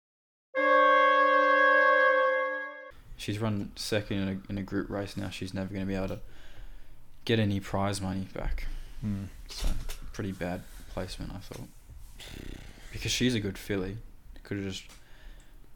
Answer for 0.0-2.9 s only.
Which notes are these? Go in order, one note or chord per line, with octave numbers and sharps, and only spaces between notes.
D4 C5 C#5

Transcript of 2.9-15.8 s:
She's run second in a in a group race now. She's never going to be able to get any prize money back. Mm. So pretty bad placement, I thought. Because she's a good filly, could have just